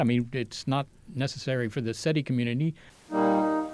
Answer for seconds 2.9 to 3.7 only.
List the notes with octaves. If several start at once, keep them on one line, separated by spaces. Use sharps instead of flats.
A#2 G3 A#3 D#4